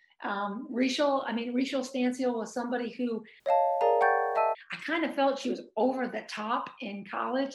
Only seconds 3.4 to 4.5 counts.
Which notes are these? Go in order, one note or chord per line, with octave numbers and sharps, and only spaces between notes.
C#5 D#5 F5 A5
G#4 A#4 D5 F5 G#5 A#5
F#5 G5 C#6 G6 A6
D#5 E5 A5 E6 D#7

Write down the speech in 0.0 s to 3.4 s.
Um, Rachel, I mean, Rachel Stanciel was somebody who